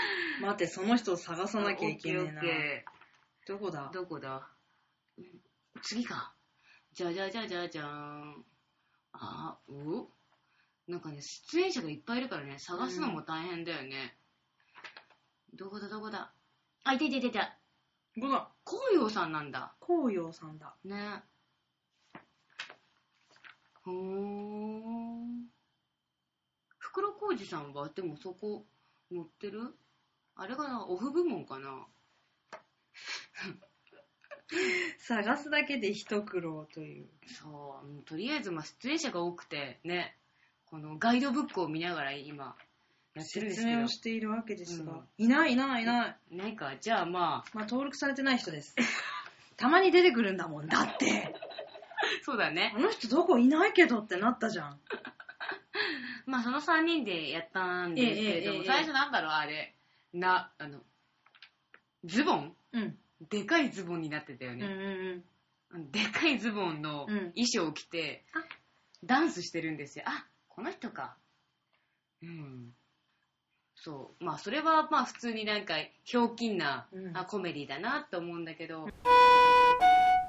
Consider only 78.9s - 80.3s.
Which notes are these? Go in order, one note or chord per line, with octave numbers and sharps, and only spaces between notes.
B4
F#5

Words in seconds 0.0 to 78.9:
待って、その人を探さなきゃいけないなどこだーどこだ？うん次か。じゃじゃじゃじゃじゃーん。あー、お？なんかね、出演者がいっぱいいるからね、探すのも大変だよね。どこだ？どこだ？あ、いたいたいたいた。ここだ。紅葉さんなんだ。紅葉さんだ。ね。ほーん。袋小路さんは、でもそこ、乗ってる？あれかなオフ部門かな探すだけで一苦労という。そう、うんとりあえず、まあ、出演者が多くて、ね、このガイドブックを見ながら今、やってるんですけど説明を。しているわけですが。うんいないいないいない。なんか、じゃあままあ、登録されてない人です。たまに出てくるんだもん。だって。あ、そうだねあ。の人どこいないけどってなったじゃん。まあ、その3人でやったんですけれども、えええ最初なんだろう、あれ、な、あの、ズボン？うん。でかいズボンになってたようんね。うんでかいズボンのうん衣装を着て、あダンスしてるんですよ。あ、この人か。うん。そう。まあ、それはまあ普通になんか、ひょうきんな、うんあコメディだなって思うんだけど、うん。